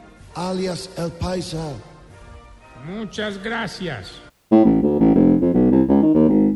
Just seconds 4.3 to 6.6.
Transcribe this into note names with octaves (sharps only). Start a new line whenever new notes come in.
A2
A1
D2
A1
F1
F2
B1
C2
C#2
D#3
D#2
G#1